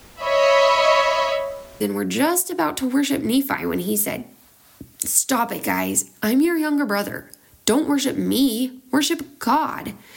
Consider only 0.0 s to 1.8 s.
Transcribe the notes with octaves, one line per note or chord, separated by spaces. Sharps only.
C#5 D#5 E5 B5